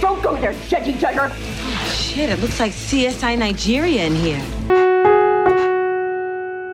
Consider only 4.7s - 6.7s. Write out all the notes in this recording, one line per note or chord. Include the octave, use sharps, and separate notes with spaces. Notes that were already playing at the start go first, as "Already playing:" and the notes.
Already playing: F#4
G#4
F#4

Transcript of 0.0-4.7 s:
Don't go there, Jetty Jugger. Shit, it looks like CSI Nigeria in here.